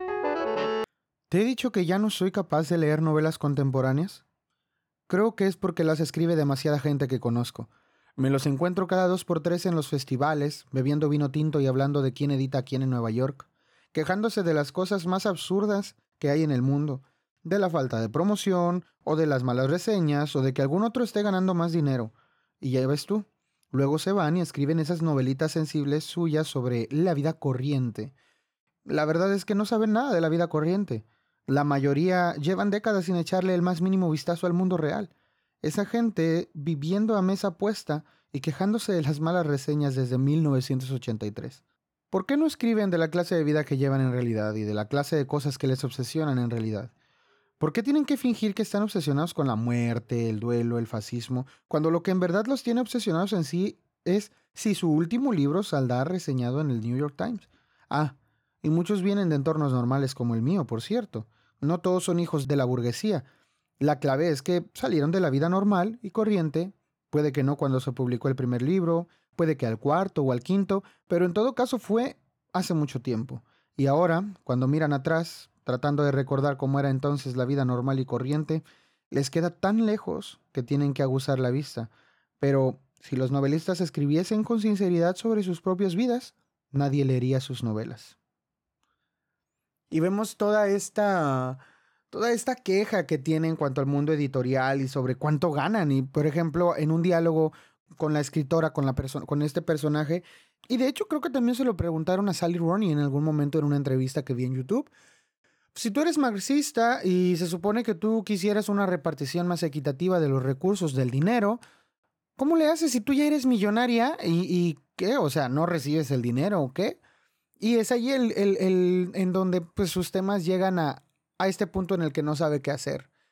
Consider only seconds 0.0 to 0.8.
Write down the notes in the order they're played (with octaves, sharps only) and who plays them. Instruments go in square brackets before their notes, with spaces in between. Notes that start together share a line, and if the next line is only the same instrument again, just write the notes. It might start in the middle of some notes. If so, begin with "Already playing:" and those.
Already playing: [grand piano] F#4
G#4
[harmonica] D4 [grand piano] B4
[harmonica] E4
[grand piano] C#5
[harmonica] A3
D3 F#3 A3